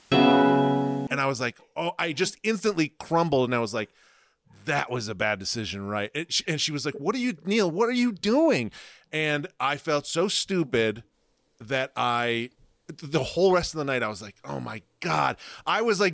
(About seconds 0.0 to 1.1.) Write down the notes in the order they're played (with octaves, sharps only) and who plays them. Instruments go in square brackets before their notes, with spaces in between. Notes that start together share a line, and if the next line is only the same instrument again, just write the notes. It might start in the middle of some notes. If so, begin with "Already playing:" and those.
[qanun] C#3 F#3 B3 E5